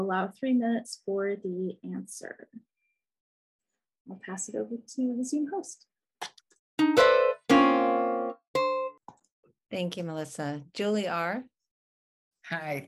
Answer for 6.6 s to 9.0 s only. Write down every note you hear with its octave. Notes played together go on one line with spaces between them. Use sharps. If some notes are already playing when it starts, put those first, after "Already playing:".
D#4
A4 B4 C5 D5 E5
A#3 C4 C#4 F4
C5